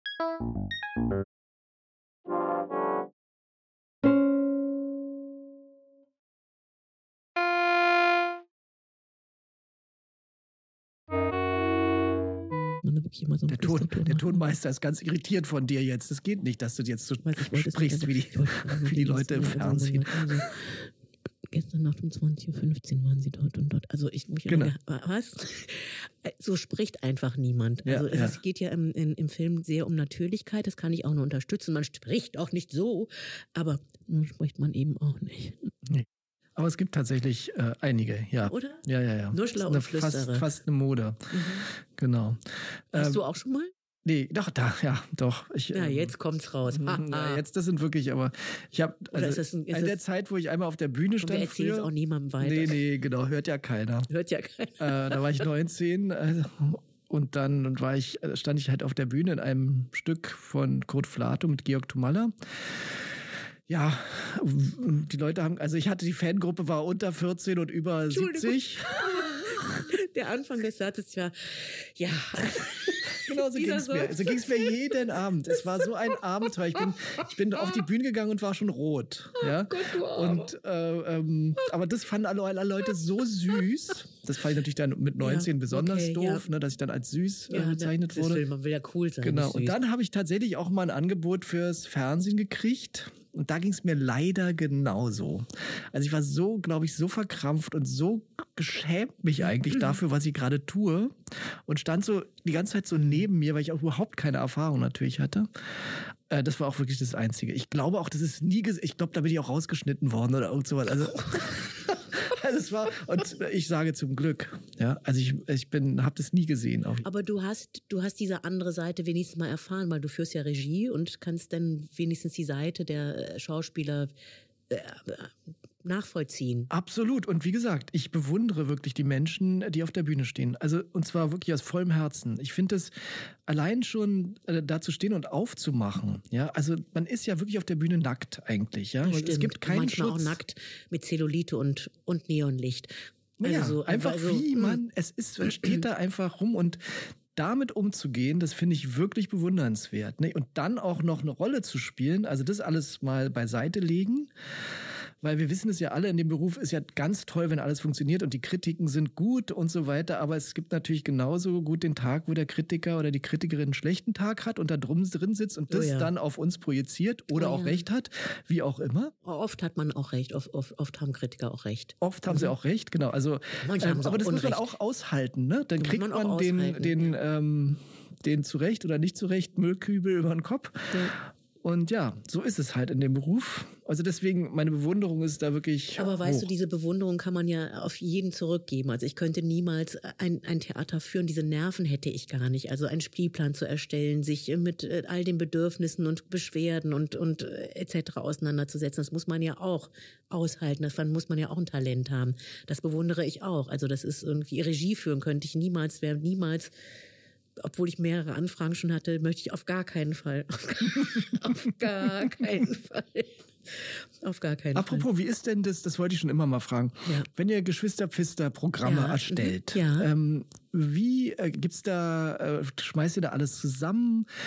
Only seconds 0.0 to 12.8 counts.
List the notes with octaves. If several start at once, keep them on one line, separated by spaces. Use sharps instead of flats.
G#6
E4
A#1
G1
A#6
G#5
A#1
G2
G2 B2 F3 F4
D3 F3 G3 A3 B3 C#4
C#4 C5
F4
F#2 D#4
F#2 F#4
E4
D#3 B4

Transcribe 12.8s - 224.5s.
man da wirklich immer so der, Ton, der Tonmeister ist ganz irritiert von dir jetzt. Es geht nicht, dass du jetzt so ich, sprichst wie die, wie die Leute im Fernsehen. Also, gestern Nacht um 20.15 Uhr waren sie dort und dort. Also ich mich Genau. was? So spricht einfach niemand. Ja, also es ja. geht ja im, in, im Film sehr um Natürlichkeit, das kann ich auch nur unterstützen. Man spricht auch nicht so, aber nun spricht man eben auch nicht. Aber es gibt tatsächlich äh, einige, ja. Oder? Ja, ja, ja. Nur schlau und fast, fast eine Mode. Genau. Hast Ähm, du auch schon mal? Nee, doch, da, ja, doch. Ich, Ja, ähm, jetzt kommt's raus. Ha, Na, ha. jetzt, das sind wirklich, aber ich habe also ist ein- ist in der Zeit, wo ich einmal auf der Bühne Und wir stand erzählen es auch niemandem weiter. nee, nee, genau, hört ja keiner. Hört ja keiner. äh, da war ich 19 äh, und dann war ich, äh, stand ich halt auf der Bühne in einem Stück von Kurt Flato mit Georg Tomalla. Ja, die Leute haben, also ich hatte die Fangruppe war unter 14 und über Entschuldigung. 70. Der Anfang des Satzes war, ja, Genau so Dieser ging's mir. So ging's mir jeden Abend. Es war so ein Abenteuer. Ich bin, ich bin auf die Bühne gegangen und war schon rot. Ja. Gott, du Armer. und äh, ähm, aber das fanden alle, alle Leute so süß. Das fand ich natürlich dann mit 19 Ja, besonders okay, doof, ja. ne, dass ich dann als süß äh, ja bezeichnet das wurde. Will, man will ja cool sein. Genau. Und dann habe ich tatsächlich auch mal ein Angebot fürs Fernsehen gekriegt. Und da ging es mir leider genauso. Also ich war so, glaube ich, so verkrampft und so geschämt mich eigentlich dafür, was ich gerade tue. Und stand so die ganze Zeit so neben mir, weil ich auch überhaupt keine Erfahrung natürlich hatte. Äh, das war auch wirklich das Einzige. Ich glaube auch, das ist nie, ich glaube, da bin ich auch rausgeschnitten worden oder irgend sowas. Also, also war, und ich sage zum Glück, ja, also ich, ich bin, habe das nie gesehen. Auf, Aber du hast, du hast diese andere Seite wenigstens mal erfahren, weil du führst ja Regie und kannst dann wenigstens die Seite der äh, Schauspieler äh, nachvollziehen. Absolut. Und wie gesagt, ich bewundere wirklich die Menschen, die auf der Bühne stehen. Also, und zwar wirklich aus vollem Herzen. Ich finde es allein schon äh, da zu stehen und aufzumachen. Ja, also man ist ja wirklich auf der Bühne nackt eigentlich. Ja, es gibt keinen Manchmal Schutz. auch nackt mit Zellulite und, und Neonlicht. Ja, Also so- einfach also, wie mm. man, es ist, man steht da einfach rum und damit umzugehen, das finde ich wirklich bewundernswert. Ne? Und dann auch noch eine Rolle zu spielen, also das alles mal beiseite legen. Weil wir wissen es ja alle, in dem Beruf ist ja ganz toll, wenn alles funktioniert und die Kritiken sind gut und so weiter. Aber es gibt natürlich genauso gut den Tag, wo der Kritiker oder die Kritikerin einen schlechten Tag hat und da drum drin sitzt und Oh das ja. dann auf uns projiziert oder Oh auch ja. recht hat, wie auch immer. Oft hat man auch recht, oft, oft, oft haben Kritiker auch recht. Oft haben sie auch recht, genau. Also, Mhm. Manche haben sie aber auch das muss man Unrecht. auch aushalten, ne? Dann kriegt man man, auch den, den, ähm, den zurecht oder nicht zurecht Müllkübel über den Kopf. Und ja, so ist es halt in dem Beruf. Also deswegen, meine Bewunderung ist da wirklich. Aber weißt du, diese Bewunderung kann man ja auf jeden zurückgeben. Also ich könnte niemals ein, ein Theater führen. Diese Nerven hätte ich gar nicht. Also einen Spielplan zu erstellen, sich mit äh, all den Bedürfnissen und Beschwerden und, und äh, etc. auseinanderzusetzen, das muss man ja auch aushalten. Davon muss man ja auch ein Talent haben. Das bewundere ich auch. Also das ist irgendwie Regie führen könnte ich niemals, wäre niemals obwohl ich mehrere Anfragen schon hatte, möchte ich auf gar keinen Fall. Auf gar keinen Fall. Auf gar keinen Fall. Apropos, wie ist denn das, das wollte ich schon immer mal fragen, Ja. wenn ihr Geschwister-Pfister-Programme Ja, erstellt, mhm, ja. ähm, wie äh, gibt's da, äh, schmeißt ihr da alles zusammen?